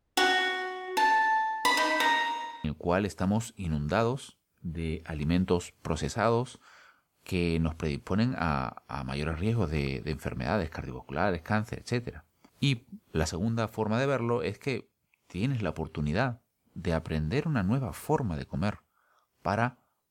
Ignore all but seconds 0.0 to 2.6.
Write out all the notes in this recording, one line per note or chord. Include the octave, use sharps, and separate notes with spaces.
F#4
A5
B5
D#4
A#5